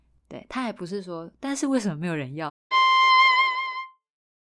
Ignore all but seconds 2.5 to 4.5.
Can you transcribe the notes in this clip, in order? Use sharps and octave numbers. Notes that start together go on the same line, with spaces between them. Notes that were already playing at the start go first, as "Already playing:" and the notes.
C6